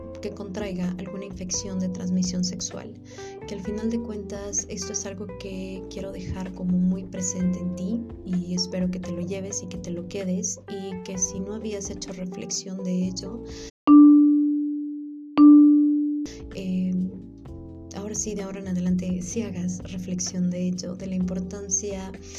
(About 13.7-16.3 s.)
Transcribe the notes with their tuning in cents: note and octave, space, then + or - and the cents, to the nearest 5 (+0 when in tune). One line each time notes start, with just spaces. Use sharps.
D4 +0
D4 +5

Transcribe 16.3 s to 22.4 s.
eh, ahora sí, de ahora en adelante, si hagas reflexión de ello, de la importancia